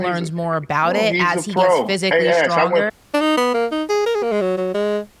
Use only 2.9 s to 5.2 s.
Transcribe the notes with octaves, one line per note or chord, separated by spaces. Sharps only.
D4
D#4
B3
A#3
D#4
G#4
A#4
G#4
A#3
G#3
F#3
F#3
G#3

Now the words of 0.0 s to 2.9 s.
learns a- more about No, it, as he pro. gets physically hey, Ash, I went stronger.